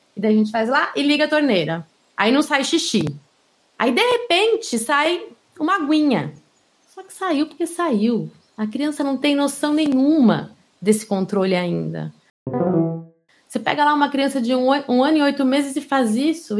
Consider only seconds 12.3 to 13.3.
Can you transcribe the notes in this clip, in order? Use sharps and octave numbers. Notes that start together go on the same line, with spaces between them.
C3
B3
F3
F#3
E3